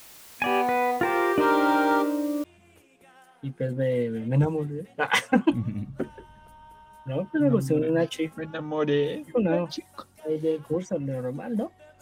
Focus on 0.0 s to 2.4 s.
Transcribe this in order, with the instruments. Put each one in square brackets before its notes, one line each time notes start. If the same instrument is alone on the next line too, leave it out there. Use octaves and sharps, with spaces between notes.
[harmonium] B3 [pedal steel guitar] G4 D5 G#5
[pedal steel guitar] B4
[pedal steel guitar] F4 A#4 C5 [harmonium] G4
[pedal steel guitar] D4 D#4 C5 [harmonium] G4 A#4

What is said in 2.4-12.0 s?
Y pues me, me enamoré. Ah, no, pues me gustó una chica Me enamoré. No. una chica. ahí de curso, normal, ¿no?